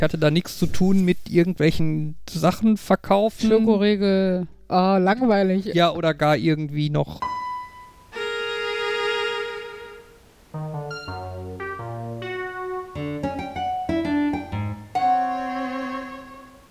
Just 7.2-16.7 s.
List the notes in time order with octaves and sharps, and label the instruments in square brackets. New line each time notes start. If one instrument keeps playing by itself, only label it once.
[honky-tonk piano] B5
[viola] G#4 A#4
[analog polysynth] D#3
D3
F6
F#2
G4
A#2
F#4
[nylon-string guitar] D3
C#4
G5
F#5
E4
D4
G5
G#2
[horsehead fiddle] C4 C#5 [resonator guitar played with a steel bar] F#5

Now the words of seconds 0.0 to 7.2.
hatte da nichts zu tun mit irgendwelchen Sachen verkaufen. Schokoriegel. Oh, langweilig. Ja, oder gar irgendwie noch